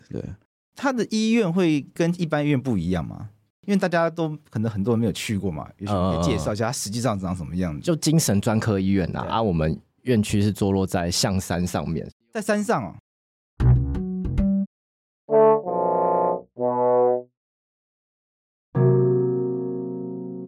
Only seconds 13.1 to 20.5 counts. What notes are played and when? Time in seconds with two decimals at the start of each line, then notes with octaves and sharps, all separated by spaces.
13.60 B1
13.76 C#2
13.94 F#3
14.25 F1
14.38 G3
15.29 D3 A3
15.66 B1 F#2 F3
16.59 B2
18.75 C3 F#3 A#3